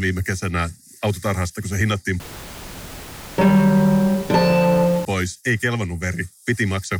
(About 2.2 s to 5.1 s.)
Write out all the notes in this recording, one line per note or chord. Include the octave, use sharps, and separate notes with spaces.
D#3 F#3 G3
D3 F3 A5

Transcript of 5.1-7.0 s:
pois. Ei kelvannut veri, piti maksaa